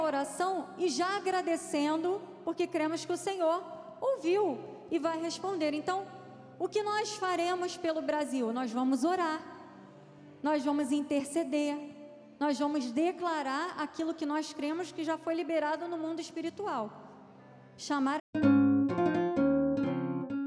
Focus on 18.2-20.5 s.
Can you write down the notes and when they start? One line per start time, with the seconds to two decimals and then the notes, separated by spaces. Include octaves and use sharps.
18.35 D#4
18.42 G#2 C#4
18.89 F3 F#4
18.98 F4
19.06 D#4
19.14 F4
19.36 D#2 C#4
19.77 C#4
19.83 C#3 F3 C4
20.30 C#4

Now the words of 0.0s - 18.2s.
oração e já agradecendo, porque cremos que o Senhor ouviu e vai responder. Então, o que nós faremos pelo Brasil? Nós vamos orar, nós vamos interceder, nós vamos declarar aquilo que nós cremos que já foi liberado no mundo espiritual. Chamar